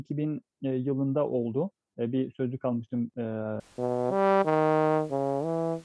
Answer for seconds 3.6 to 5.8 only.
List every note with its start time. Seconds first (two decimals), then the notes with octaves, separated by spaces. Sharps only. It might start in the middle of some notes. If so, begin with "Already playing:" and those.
3.78 B2
4.11 G3
4.45 D#3
5.11 C#3
5.44 E3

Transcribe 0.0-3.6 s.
2000 e, yılında oldu. E, bir sözlük almıştım e,